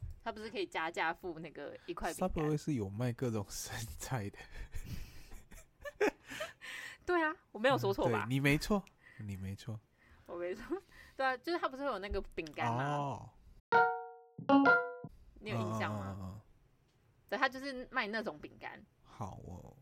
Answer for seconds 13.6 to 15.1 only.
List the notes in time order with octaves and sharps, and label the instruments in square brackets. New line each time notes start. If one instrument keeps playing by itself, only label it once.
[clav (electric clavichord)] A#4 F#5
C#4
B4 F5